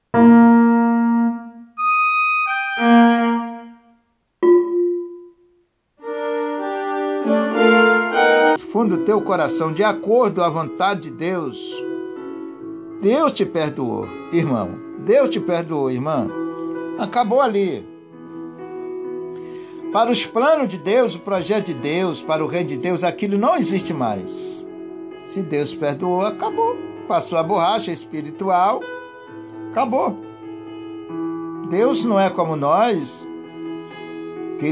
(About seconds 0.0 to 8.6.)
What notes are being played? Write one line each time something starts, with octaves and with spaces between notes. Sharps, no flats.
A#3
D#6
G5
A#3
F4
D4 A#4
D4 G4
A3 C#4 D4 D5
A3 F4 A4 A#4 F5
B3 D#4 A#4 F#5 G5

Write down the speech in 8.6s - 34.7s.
fundo do teu coração, de acordo à vontade de Deus. Deus te perdoou, irmão. Deus te perdoou, irmã. Acabou ali. Para os planos de Deus, o projeto de Deus, para o reino de Deus, aquilo não existe mais. Se Deus perdoou, acabou. Passou a borracha espiritual, acabou. Deus não é como nós, que